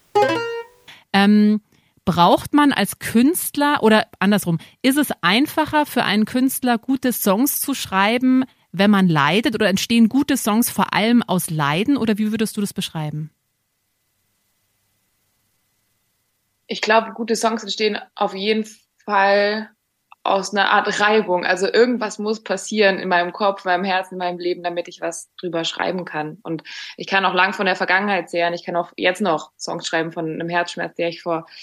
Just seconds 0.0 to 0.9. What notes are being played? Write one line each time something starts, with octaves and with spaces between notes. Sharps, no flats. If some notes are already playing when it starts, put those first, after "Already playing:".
G#4
C4
E4
A#4